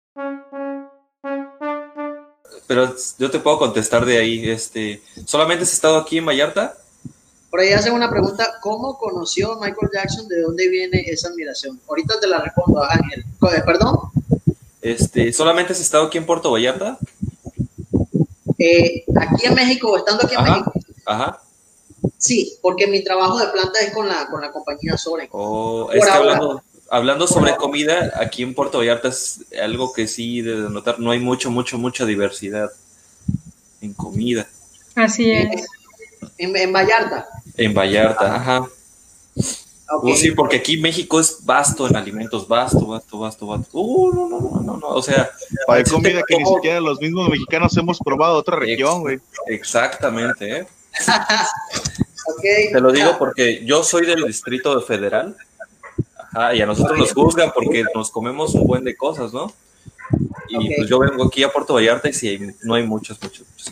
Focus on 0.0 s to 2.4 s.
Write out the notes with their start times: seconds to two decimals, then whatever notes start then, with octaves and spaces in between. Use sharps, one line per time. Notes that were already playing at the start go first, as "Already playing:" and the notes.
0.18 C#4
0.53 C#4
1.24 C#4
1.61 D4
1.97 D4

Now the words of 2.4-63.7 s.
pero yo te puedo contestar de ahí. Este, ¿Solamente has estado aquí en Vallarta? Por ahí hacen una pregunta, ¿cómo conoció Michael Jackson? ¿De dónde viene esa admiración? Ahorita te la respondo, Ángel. Eh, Perdón. Este, ¿Solamente has estado aquí en Puerto Vallarta? Eh, aquí en México, estando aquí en Ajá. México, Ajá. sí, porque mi trabajo de planta es con la, con la compañía Soren. O es Por que ahora. hablando, hablando sobre comida, aquí en Puerto Vallarta es algo que sí de notar, no hay mucho, mucho, mucha diversidad en comida. Así es. En, en Vallarta. En Vallarta, ajá. Ok. Uh, sí, porque aquí México es vasto en alimentos, vasto, vasto, vasto, vasto. Uh, no, no, no, no, no, o sea, Hay comida que ni siquiera los mismos mexicanos hemos probado de otra región, güey. exactamente, ¿eh? Te lo digo porque yo soy del Distrito Federal, ajá, y a nosotros nos juzgan porque nos comemos un buen de cosas, ¿no? Y pues yo vengo aquí a Puerto Vallarta y sí, no hay muchas, muchas, muchas